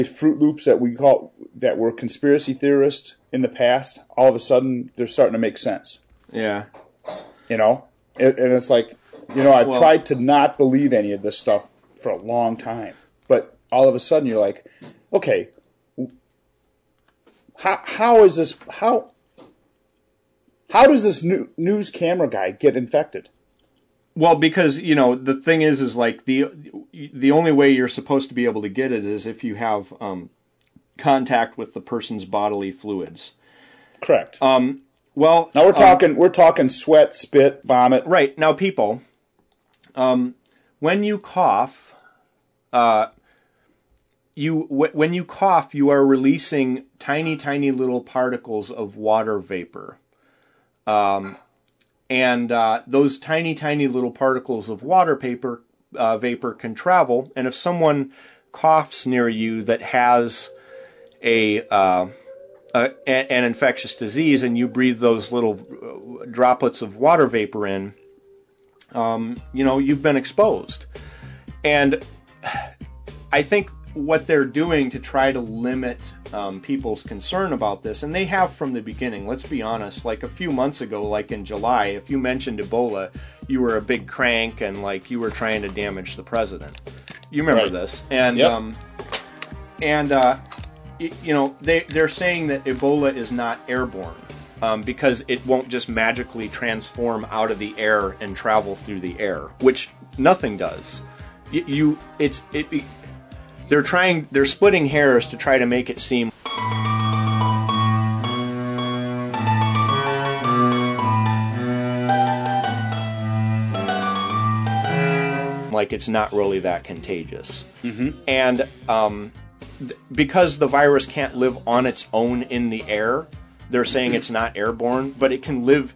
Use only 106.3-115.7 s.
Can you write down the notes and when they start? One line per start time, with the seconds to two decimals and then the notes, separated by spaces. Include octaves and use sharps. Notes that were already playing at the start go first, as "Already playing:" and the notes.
106.45 C#6
106.58 A2 B5
106.71 C#6
106.85 D6
106.99 C#6
107.13 D6
107.27 C#6
107.41 B5
107.68 A2 C#6
108.23 B2 C#6
108.78 C#6
109.33 A2 A5
109.47 A5
109.61 C#6
109.75 D6
109.88 C#3 C#6
110.06 A5
110.25 C#6
110.44 B2 D6
110.72 C#6
110.99 A2 B5
111.26 A5
111.54 B2
112.09 G5
112.27 A5
112.46 G5
112.64 A2 F#5
112.92 E5
113.19 A2
113.74 G2 E5
113.88 F#5
114.02 D6
114.15 C#6
114.30 A2 D6
114.66 G5
114.84 C#3 E3 F#5